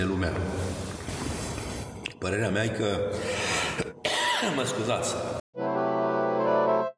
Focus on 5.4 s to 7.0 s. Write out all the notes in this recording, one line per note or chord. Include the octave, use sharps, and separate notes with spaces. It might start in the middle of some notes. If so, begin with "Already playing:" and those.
C3 F#3 A3 E4 B4
C5
G4 B4
C5
B4 D5
C5 E5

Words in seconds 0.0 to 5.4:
lumea. Părerea mea e că mă scuzați